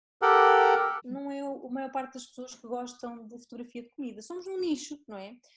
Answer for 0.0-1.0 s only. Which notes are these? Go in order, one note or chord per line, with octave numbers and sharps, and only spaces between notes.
G4 A4 A#4 F#5